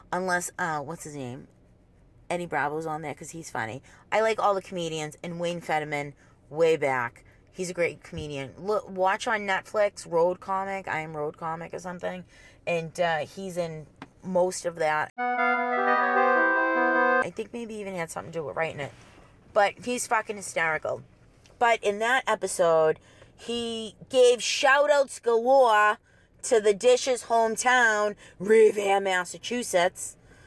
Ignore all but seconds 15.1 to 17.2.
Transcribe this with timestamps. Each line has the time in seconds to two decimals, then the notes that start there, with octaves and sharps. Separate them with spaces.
15.18 B3 F#5
15.38 B3 F5
15.58 B3
15.71 E5
15.77 G4
15.87 D#5
15.97 B3
16.02 C#5
16.16 G4 C5
16.36 E4
16.55 E4
16.75 B3
16.95 B3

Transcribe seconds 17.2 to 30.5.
I think maybe even had something to do with writing it, but he's fucking hysterical. But in that episode, he gave shout outs galore to the Dish's hometown, Revere, Massachusetts.